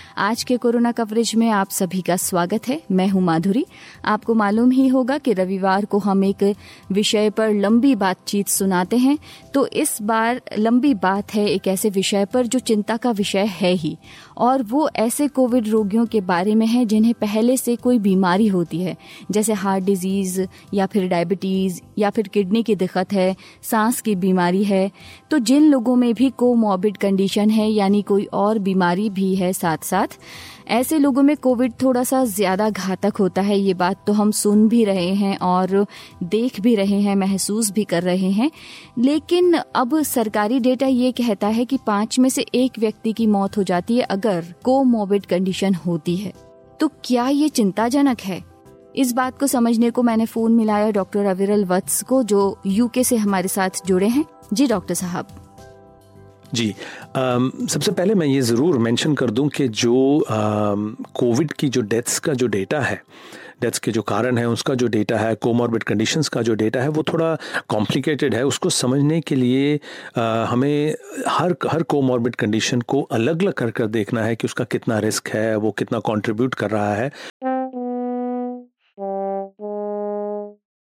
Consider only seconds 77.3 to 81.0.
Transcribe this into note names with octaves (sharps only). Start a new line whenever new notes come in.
C4
B3
G3
G#3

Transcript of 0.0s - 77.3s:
आज के कोरोना कवरेज में आप सभी का स्वागत है। मैं हूँ माधुरी। आपको मालूम ही होगा कि रविवार को हम एक विषय पर लंबी बातचीत सुनाते हैं। तो इस बार लंबी बात है एक ऐसे विषय पर जो चिंता का विषय है ही। और वो ऐसे कोविड रोगियों के बारे में है जिन्हें पहले से कोई बीमारी होती है। जैसे हार्ट डिज़ीज़ या फिर डायबिटीज़ या फिर किडनी की दिक्कत है, सांस की बीमारी है। तो जिन लोगों में भी कोमॉर्बिड कंडीशन है, यानी कोई और बीमारी भी है साथ साथ ऐसे लोगों में कोविड थोड़ा सा ज़्यादा घातक होता है, ये बात तो हम सुन भी रहे हैं और देख भी रहे हैं, महसूस भी कर रहे हैं। लेकिन अब सरकारी डेटा ये कहता है कि पाँच में से एक व्यक्ति की मौत हो जाती है अगर को कोमोबिड कंडीशन होती है। तो क्या ये चिंताजनक है? इस बात को समझने को मैंने फ़ोन मिलाया डॉक्टर अविरल वत्स को, जो यूके से हमारे साथ जुड़े हैं। जी डॉक्टर साहब। जी आम, सबसे पहले मैं ये ज़रूर मेंशन कर दूँ कि जो कोविड की जो डेथ्स का जो डेटा है डेथ्स के जो कारण है उसका जो डेटा है कोमॉर्बिड कंडीशंस का जो डेटा है वो थोड़ा कॉम्प्लिकेटेड है। उसको समझने के लिए आ, हमें हर हर कोमॉर्बिड कंडीशन को अलग अलग कर कर देखना है कि उसका कितना रिस्क है वो कितना कंट्रीब्यूट कर रहा है